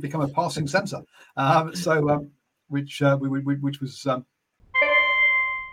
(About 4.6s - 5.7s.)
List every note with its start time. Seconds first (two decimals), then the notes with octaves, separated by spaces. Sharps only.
4.75 C6
4.82 D5
4.89 C6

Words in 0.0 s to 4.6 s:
he's become a passing centre. Um, so um, which uh, we, we, which was um,